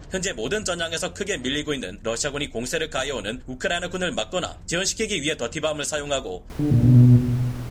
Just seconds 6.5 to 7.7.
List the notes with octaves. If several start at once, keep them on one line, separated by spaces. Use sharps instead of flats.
D3
A#2
B2